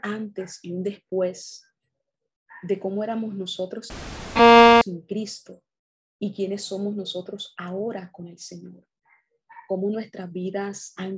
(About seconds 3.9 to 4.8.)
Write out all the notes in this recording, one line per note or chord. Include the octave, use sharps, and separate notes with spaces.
A#3